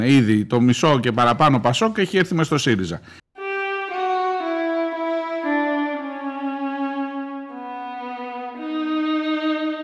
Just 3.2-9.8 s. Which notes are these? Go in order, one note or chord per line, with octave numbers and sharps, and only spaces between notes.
G4
F#4
E4
E4
D4
C#4
B3
D#4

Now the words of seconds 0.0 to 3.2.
Ήδη το μισό και παραπάνω Πασόκ έχει έρθει μες στο ΣΥΡΙΖΑ.